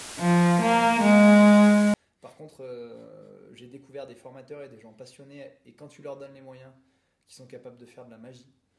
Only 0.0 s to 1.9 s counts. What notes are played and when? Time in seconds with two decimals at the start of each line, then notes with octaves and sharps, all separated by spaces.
0.20 F3
0.61 A#3
1.02 G#3